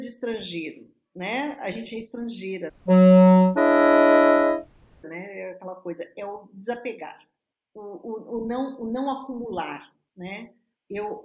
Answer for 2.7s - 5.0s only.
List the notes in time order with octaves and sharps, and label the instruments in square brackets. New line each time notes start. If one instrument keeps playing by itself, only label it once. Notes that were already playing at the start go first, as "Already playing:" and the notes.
[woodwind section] F#3
G#3 C#4 D4 E4 D#5 E5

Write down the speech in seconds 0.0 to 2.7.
de estrangeiro, né? A gente é estrangeira,